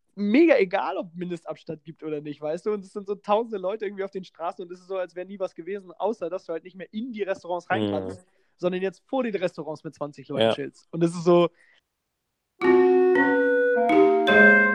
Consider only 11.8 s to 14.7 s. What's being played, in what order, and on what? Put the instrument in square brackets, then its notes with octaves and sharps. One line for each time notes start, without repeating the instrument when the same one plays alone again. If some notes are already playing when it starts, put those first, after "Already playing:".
[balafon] C4 F4 [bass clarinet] F#4
[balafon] C#4 [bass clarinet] B4
[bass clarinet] A#3
[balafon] D#4 G4
[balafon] G#3 G#4 C#5 [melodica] C5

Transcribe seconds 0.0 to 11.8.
mega egal, ob Mindestabstand gibt oder nicht, weißt du? Und es sind so tausende Leute irgendwie auf den Straßen und es ist so, als wäre nie was gewesen, außer dass du halt nicht mehr in die Restaurants rein Mhm. kannst, sondern jetzt vor den Restaurants mit 20 Leuten Ja. chillst. Und es ist so,